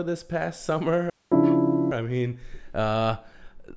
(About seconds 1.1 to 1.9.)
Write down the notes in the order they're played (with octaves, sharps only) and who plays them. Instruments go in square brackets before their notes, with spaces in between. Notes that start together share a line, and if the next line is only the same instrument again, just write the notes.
[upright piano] C#3 F3 D4 E4